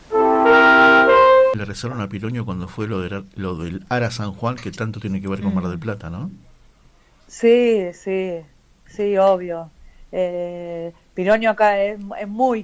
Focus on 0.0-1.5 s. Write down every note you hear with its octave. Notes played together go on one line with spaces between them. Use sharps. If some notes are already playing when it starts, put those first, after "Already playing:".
C4 E4 G4 A4
A#4
C5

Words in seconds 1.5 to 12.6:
le rezaron a Piroño cuando fue lo, de, lo del Ara San Juan, que tanto tiene que ver con Mar del mm. Plata, ¿no? Sí, sí, sí, obvio. Eh, Pironio acá es, es muy